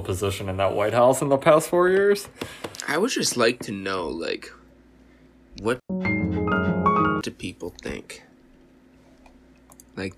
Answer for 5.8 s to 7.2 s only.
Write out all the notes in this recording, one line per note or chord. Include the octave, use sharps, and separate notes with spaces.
F#3
G#2 C7
F2
G#3
D#6
F#2 F6
F3
G#3 C#6
D#3 D#6
F6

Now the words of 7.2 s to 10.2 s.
do people think? Like